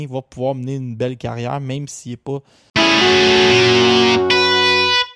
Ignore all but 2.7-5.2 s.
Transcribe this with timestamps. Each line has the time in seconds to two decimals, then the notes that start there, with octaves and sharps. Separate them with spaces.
2.76 G3 A3 C#4 E4 G#4
3.02 F#2 F#4
3.50 A#2
4.31 B4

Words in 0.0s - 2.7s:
Il va pouvoir mener une belle carrière, même s'il n'est pas